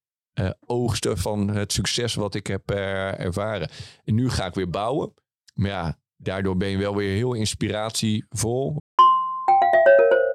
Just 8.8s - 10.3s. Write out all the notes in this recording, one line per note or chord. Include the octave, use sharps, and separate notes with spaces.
C6
G5
F5
E5
C#5
A#4
C5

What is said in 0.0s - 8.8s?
eh, oogsten van het succes wat ik heb ervaren. En nu ga ik weer bouwen. Maar ja, daardoor ben je wel weer heel inspiratievol.